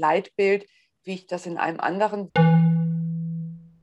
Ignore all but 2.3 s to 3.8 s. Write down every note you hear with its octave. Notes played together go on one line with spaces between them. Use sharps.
E3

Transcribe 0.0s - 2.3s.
Leitbild, wie ich das in einem anderen